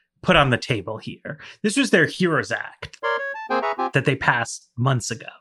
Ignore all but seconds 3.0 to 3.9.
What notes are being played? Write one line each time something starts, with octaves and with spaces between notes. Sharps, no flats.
A#4 C#5 D5 C6
C#5
A5
A#3 C4 G#4 C5 G5 G#5
G#4 B4 E5 A#5 C#6
C4 F4 G4 G#5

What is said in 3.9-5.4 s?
that they passed months ago.